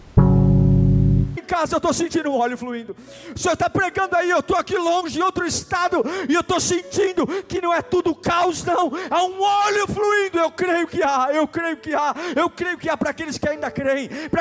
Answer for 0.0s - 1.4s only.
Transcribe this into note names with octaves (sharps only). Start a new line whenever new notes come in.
G#1 C#3 F#3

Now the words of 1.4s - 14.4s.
em casa eu estou sentindo um óleo fluindo. O senhor está pregando aí, eu estou aqui longe, em outro estado, e eu estou sentindo que não é tudo caos, não. Há um óleo fluindo. Eu creio que há, eu creio que há, eu creio que há para aqueles que ainda creem, para